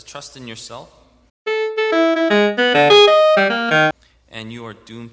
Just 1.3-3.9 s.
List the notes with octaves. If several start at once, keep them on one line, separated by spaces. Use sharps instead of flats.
A4
A4
E4
E4
G#3
B3
D3
G#4
D#5
G3
A#3
D#3